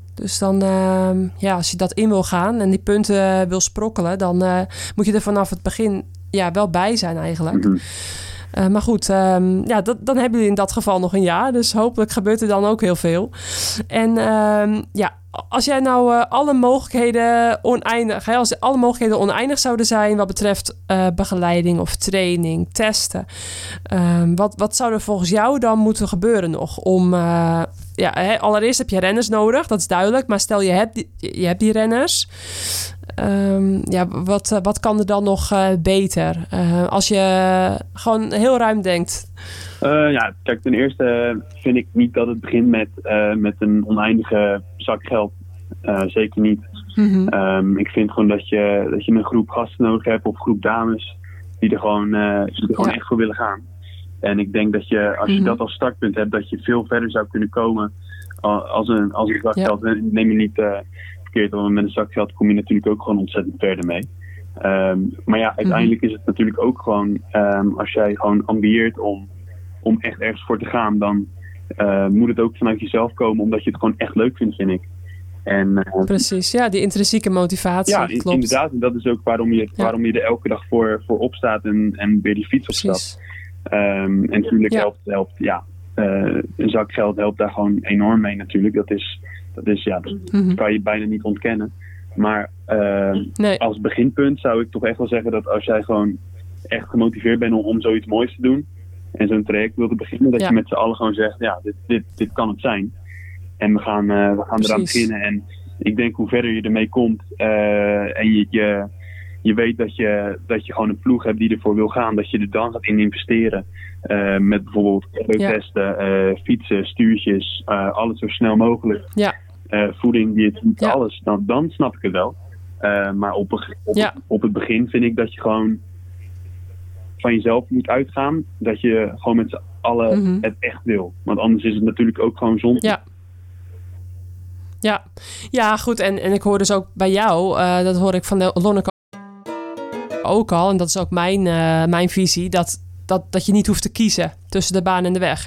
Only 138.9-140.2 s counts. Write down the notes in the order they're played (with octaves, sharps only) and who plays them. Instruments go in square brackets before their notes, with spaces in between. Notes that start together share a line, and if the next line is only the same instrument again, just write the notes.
[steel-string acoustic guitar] G3
E4 A#4 D5 E5
C#4 A#4
A#3 B3 G#4
E4 B4 D5 D#5